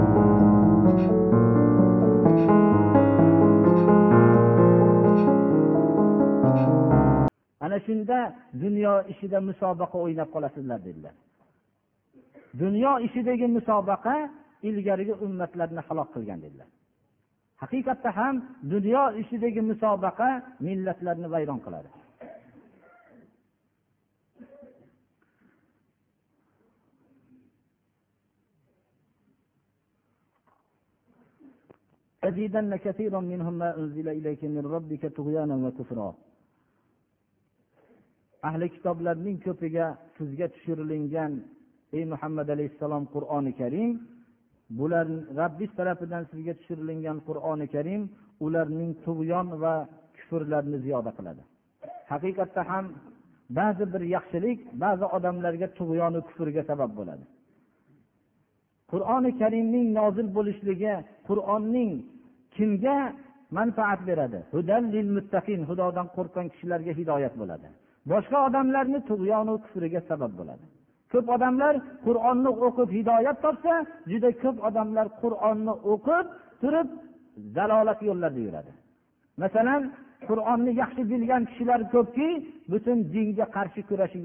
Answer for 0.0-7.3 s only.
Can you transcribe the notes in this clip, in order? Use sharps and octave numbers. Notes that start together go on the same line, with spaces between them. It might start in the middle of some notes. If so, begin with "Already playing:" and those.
Already playing: A#1 G#2 E3
G#3
G#2
E3
F#3
A3
A#2
D4
F#3
A3
E3
G#3
G#2
C#4
E3
G#3
F3
G#3
A#2
A#2
F3
G#3
G#3
C#4
D#3
E4
G#3
C#4
C3
D#3
C#2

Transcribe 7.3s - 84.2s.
Ana shunda dunyo ishida musobaqa o'ynab qolasizlar dedilar. Dunyo ishidagi musobaqa ilgarigi ummatlarni halok qilgan dedilar. haqiqatda ham dunyo ishidagi musobaqa millatlarni vayron qiladi لأزيدن كثيرا منهم ما أنزل إليك من ربك طغيانا وكفرا ahli kitoblarning ko'piga sizga tushirilgan ey muhammad alayhissalom qur'oni karim bular rabbiz tarafidan sizga tushirilgan qur'oni karim ularning tug'yon va kufrlarini ziyoda qiladi. Haqiqatda ham ba'zi bir yaxshilik ba'zi odamlarga tug'yonu kufrga sabab bo'ladi. Qur'oni karimning nozil bo'lishligi qur'onning kimga manfaat beradi? Xudodan qo'rqqan kishilarga hidoyat bo'ladi. Boshqa odamlarni tug'yonu kufriga sabab bo'ladi. Ko'p odamlar qur'onni o'qib hidoyat topsa juda ko'p odamlar qur'onni o'qib turib zalolat yo'llarida yuradi. Masalan qur'onni yaxshi bilgan kishilar ko'pki butun dinga qarshi kurashib